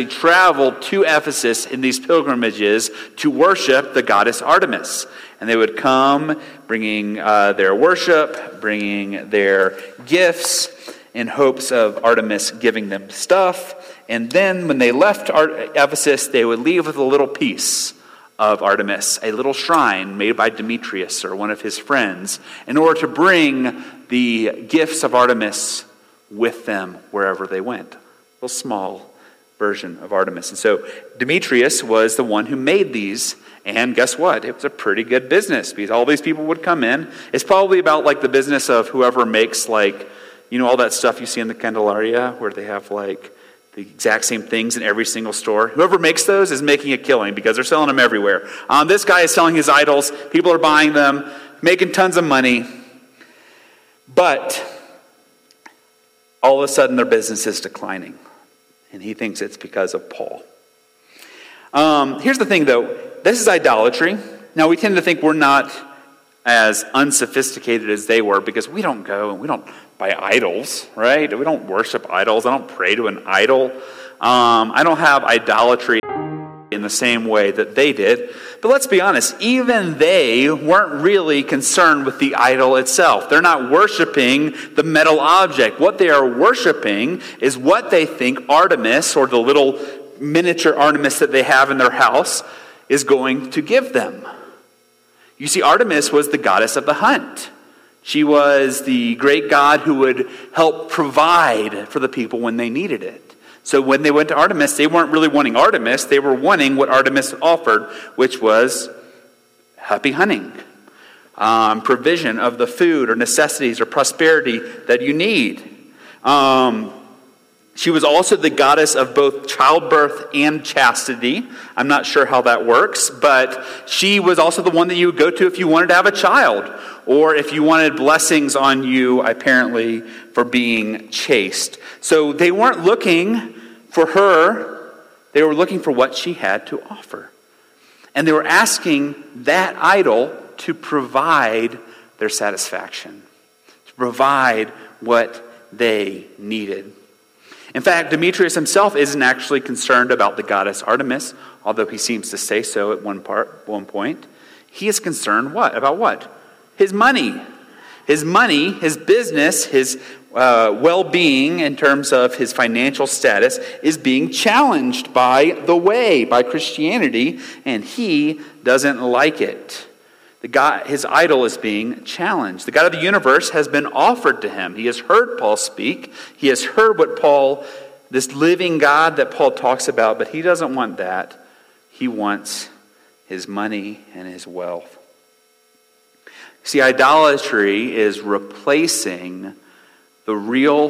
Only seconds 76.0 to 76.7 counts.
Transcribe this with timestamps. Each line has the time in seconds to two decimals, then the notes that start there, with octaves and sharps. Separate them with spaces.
76.03 G#4
76.09 G4
76.15 D#3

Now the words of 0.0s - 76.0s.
travel to Ephesus in these pilgrimages to worship the goddess Artemis. And they would come bringing uh, their worship, bringing their gifts in hopes of Artemis giving them stuff. And then when they left Ephesus, they would leave with a little piece of Artemis, a little shrine made by Demetrius or one of his friends, in order to bring the gifts of Artemis with them wherever they went. A little small version of Artemis. And so Demetrius was the one who made these. And guess what? It was a pretty good business because all these people would come in. It's probably about like the business of whoever makes like, you know, all that stuff you see in the Candelaria where they have like the exact same things in every single store. Whoever makes those is making a killing because they're selling them everywhere. Um, this guy is selling his idols. People are buying them, making tons of money. But all of a sudden their business is declining. And he thinks it's because of Paul. Um, here's the thing, though this is idolatry. Now, we tend to think we're not as unsophisticated as they were because we don't go and we don't buy idols, right? We don't worship idols. I don't pray to an idol. Um, I don't have idolatry